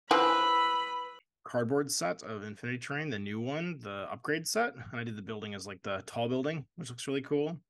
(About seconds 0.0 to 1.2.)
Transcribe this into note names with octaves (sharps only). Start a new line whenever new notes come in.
E3 F3 B4 B5 E6 F#6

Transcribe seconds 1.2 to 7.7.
cardboard set of Infinity Train, the new one, the upgrade set. And I did the building as like the tall building, which looks really cool.